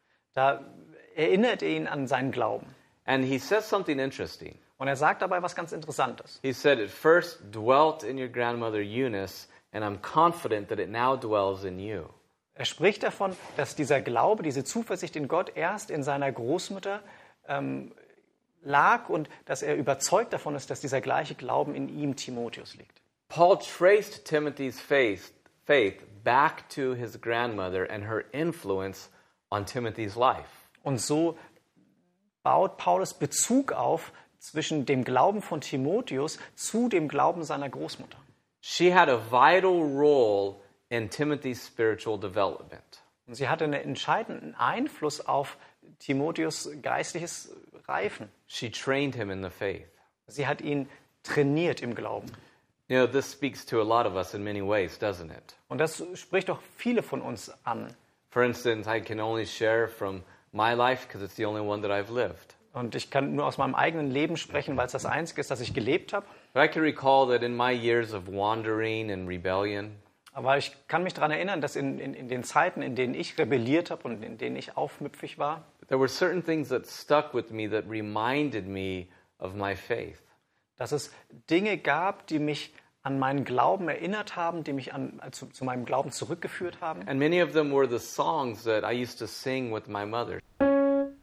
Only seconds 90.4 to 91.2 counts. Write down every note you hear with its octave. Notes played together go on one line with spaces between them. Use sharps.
C#4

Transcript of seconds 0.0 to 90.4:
da erinnert er ihn an seinen Glauben. And he says something interesting. Und er sagt dabei was ganz Interessantes. He said, It first dwelt in your grandmother Eunice, and I'm confident that it now dwells in you. Er spricht davon, dass dieser Glaube, diese Zuversicht in Gott erst in seiner Großmutter ähm, lag und dass er überzeugt davon ist, dass dieser gleiche Glauben in ihm, Timotheus, liegt. Paul traced Timothy's faith, faith back to his grandmother and her influence on Timothy's life. Und so baut Paulus Bezug auf zwischen dem Glauben von Timotheus zu dem Glauben seiner Großmutter. She had a vital role in Timothy's spiritual development. Und sie hatte einen entscheidenden Einfluss auf Timotheus geistliches Reifen. She trained him in the faith. Sie hat ihn trainiert im Glauben. You know, this speaks to a lot of us in many ways, doesn't it? Und das spricht doch viele von uns an. For instance, I can only share from my life because it's the only one that I've lived. Und ich kann nur aus meinem eigenen Leben sprechen, weil es das Einzige ist, das ich gelebt habe. But I can recall that in my years of wandering and rebellion, Aber ich kann mich daran erinnern, dass in, in, in den Zeiten, in denen ich rebelliert habe und in denen ich aufmüpfig war, there were certain things that stuck with me that reminded me of my faith. dass es Dinge gab, die mich an meinen Glauben erinnert haben, die mich an, zu, zu meinem Glauben zurückgeführt haben. And many of them were the songs that I used to sing with my mother,